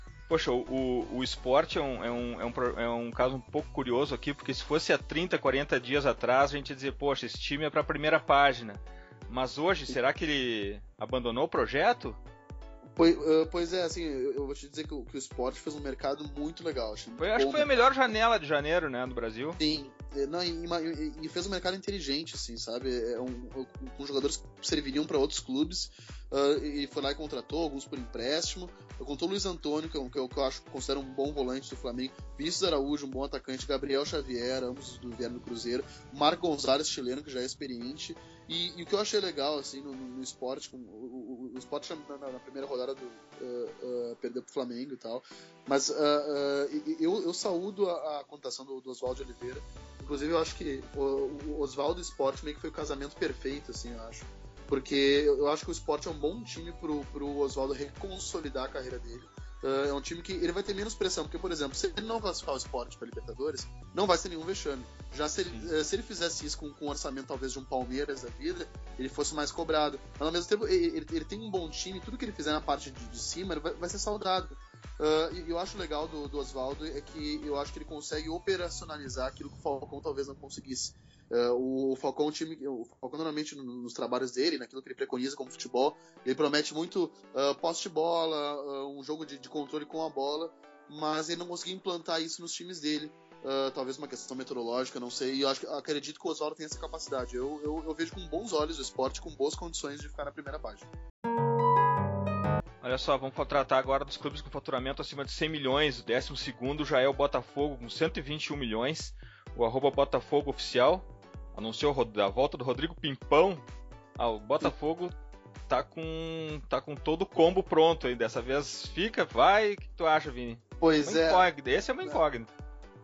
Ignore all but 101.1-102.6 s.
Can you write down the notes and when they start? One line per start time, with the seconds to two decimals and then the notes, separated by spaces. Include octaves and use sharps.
101.24 A#3
101.37 C#3
101.59 B5
101.76 G#4
101.97 G2
102.26 D#5
102.44 D2